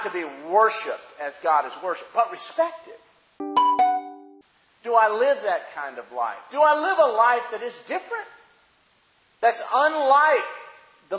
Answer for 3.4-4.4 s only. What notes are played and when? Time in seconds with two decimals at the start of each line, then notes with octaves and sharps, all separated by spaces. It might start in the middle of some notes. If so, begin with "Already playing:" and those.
Already playing: D4 G4
3.56 B5
3.79 F#5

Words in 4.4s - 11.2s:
Do I live that kind of life? Do I live a life that is different? That's unlike the